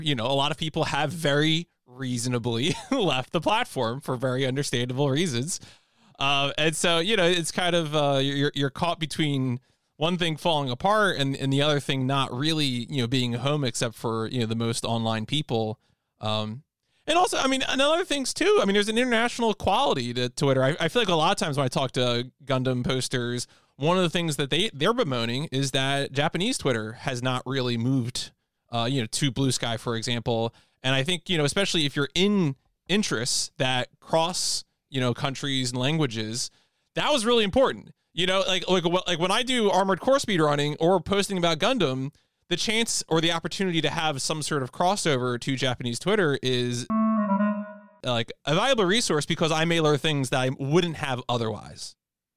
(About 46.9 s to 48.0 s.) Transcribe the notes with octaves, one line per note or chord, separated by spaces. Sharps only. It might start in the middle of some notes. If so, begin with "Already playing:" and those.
Already playing: A3
G#3
G3
G#3